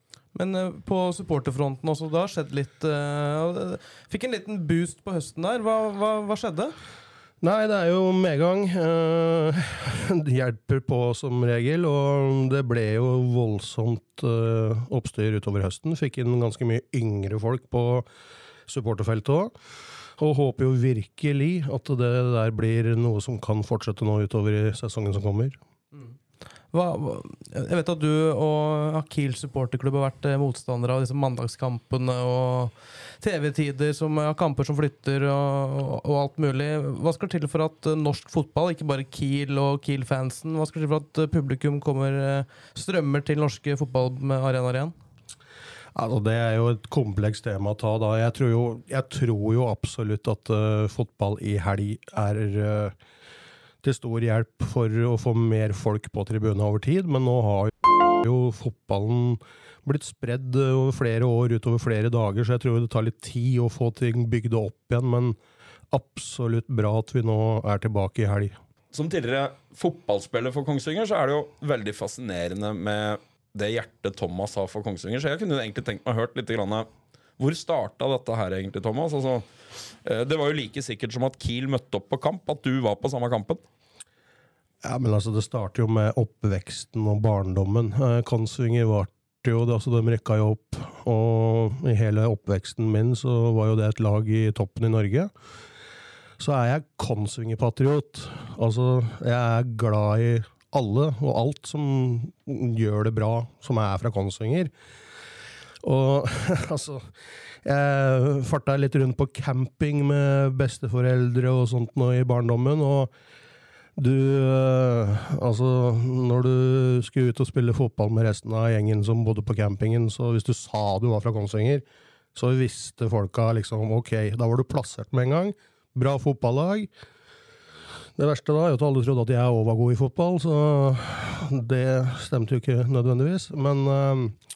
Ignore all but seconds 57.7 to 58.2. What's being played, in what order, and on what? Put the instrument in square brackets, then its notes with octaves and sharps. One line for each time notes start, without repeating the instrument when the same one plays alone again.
[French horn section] F3 A3 D4 F4 [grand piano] C6
[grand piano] F5